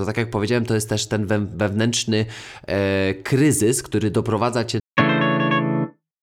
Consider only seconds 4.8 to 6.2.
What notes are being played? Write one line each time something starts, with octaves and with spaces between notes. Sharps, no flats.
C#3 E3 A3 D4 C#5
C5
C#5
C#5
C#5